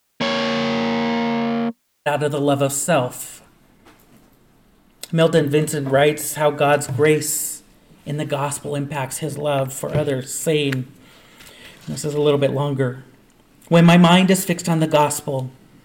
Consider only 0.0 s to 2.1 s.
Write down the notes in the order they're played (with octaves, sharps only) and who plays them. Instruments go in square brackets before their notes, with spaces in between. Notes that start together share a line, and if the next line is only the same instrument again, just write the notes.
[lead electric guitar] A#3 C#5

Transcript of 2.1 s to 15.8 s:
out of the love of self. Milton Vincent writes how God's grace in the gospel impacts his love for others, saying, this is a little bit longer. When my mind is fixed on the gospel,